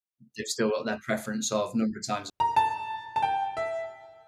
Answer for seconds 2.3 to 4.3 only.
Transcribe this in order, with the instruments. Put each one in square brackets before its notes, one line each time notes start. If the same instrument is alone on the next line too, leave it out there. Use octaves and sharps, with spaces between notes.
[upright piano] A#5
A5
A5
G5
E5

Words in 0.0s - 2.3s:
they've still got their preference of number of times